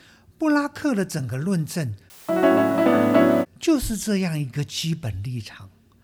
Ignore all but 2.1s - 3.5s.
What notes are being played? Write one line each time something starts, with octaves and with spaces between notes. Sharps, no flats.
F#3 E4
F#4
C#4 E4
A2
C#4 E4
F#3
E4
B3 D4
A2
F#3 C#4 E4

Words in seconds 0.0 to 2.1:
布拉克的整个论证。